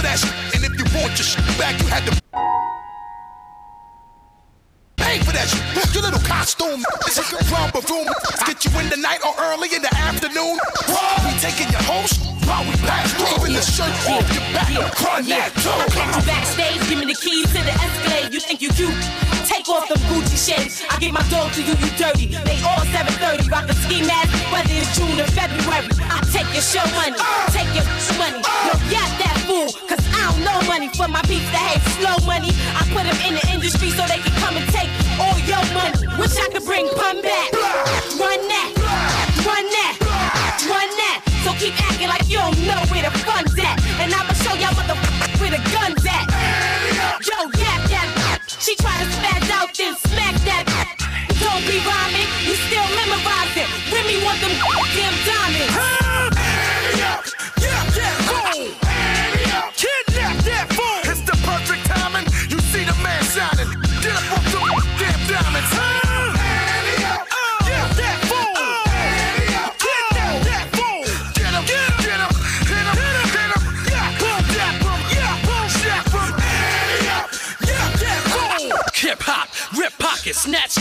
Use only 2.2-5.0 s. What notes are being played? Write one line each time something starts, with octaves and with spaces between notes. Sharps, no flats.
F#5 G#5 A#5 B5